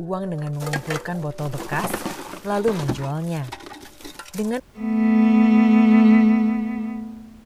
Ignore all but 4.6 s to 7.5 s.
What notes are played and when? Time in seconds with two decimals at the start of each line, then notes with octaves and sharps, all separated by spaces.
4.78 A3 B3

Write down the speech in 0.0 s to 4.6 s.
uang dengan mengumpulkan botol bekas lalu menjualnya. Dengan